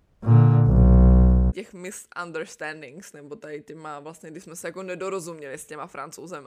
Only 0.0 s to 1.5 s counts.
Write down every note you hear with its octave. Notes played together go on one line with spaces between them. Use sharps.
A#2 D3
B1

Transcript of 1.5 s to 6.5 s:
těch misunderstandings, nebo tady ty má vlastně, kdy jsme se jako nedorozuměli s těma francouzem